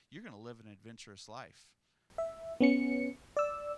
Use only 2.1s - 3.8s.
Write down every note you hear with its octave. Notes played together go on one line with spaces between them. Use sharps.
E5
B3 C#4 C#7
D5 E6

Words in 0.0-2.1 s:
You're going to live an adventurous life.